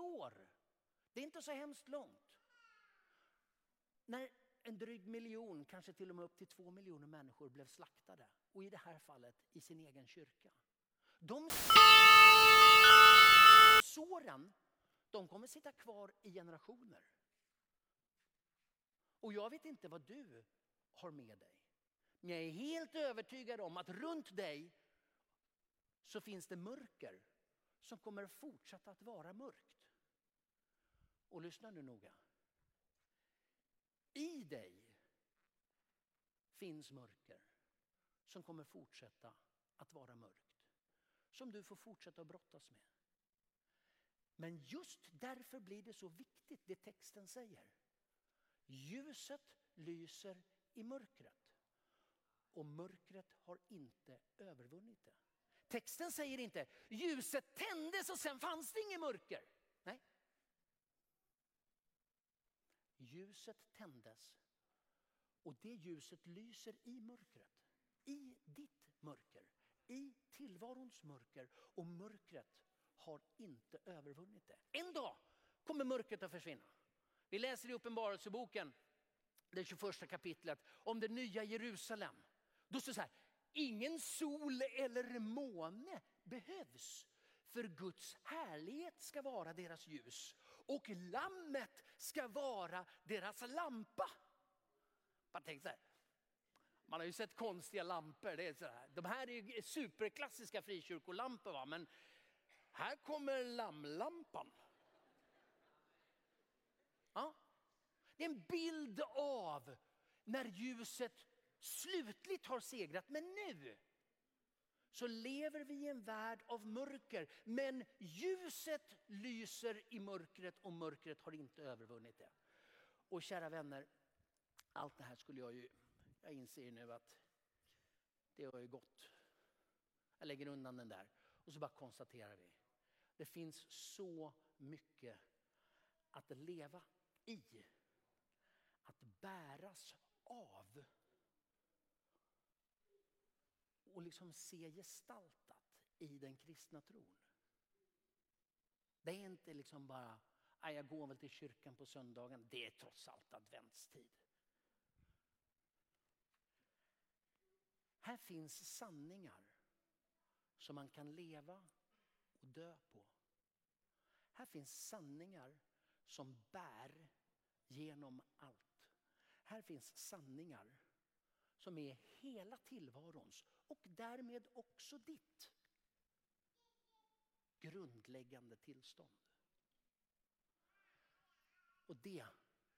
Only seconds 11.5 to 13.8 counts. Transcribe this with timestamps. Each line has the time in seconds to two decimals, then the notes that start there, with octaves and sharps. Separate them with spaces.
11.70 E6
11.76 A4 D#6
12.62 D#6
12.84 F#6
12.90 E6
13.18 E6
13.46 E6